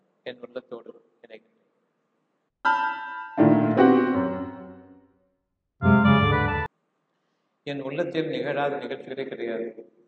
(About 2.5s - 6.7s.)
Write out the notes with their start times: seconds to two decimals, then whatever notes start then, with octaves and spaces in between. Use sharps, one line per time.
2.65 A5 B5 F6 G6
3.38 A#2 D#3 A3 D4 E4
3.77 B3 C4 F#4 G4 F#5
4.14 F#2
5.82 F#2 C3 G#3 F5
6.05 C#3 D5
6.21 D#2 G#2 D3
6.32 B4
6.48 A5